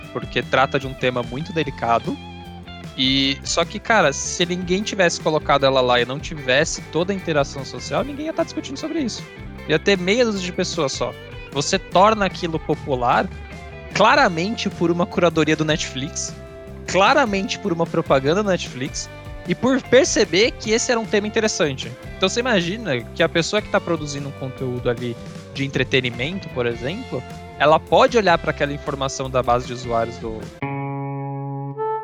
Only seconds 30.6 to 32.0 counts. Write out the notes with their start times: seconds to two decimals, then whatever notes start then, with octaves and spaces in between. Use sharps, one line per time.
30.62 C#3
31.74 A4